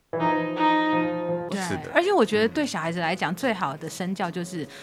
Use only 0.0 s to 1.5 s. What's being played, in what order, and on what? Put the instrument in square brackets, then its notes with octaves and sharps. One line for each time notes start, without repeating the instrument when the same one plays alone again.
[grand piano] E3
[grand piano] F3 [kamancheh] D#4
[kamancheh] D#4
[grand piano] F3
F3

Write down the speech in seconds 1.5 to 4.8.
对，而且我觉得对小孩子来讲，最好的身教就是